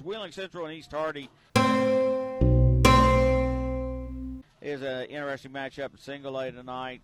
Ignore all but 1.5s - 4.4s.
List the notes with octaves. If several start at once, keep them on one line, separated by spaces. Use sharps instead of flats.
C4
B1
C4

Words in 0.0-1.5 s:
Wheeling Central and East Hardy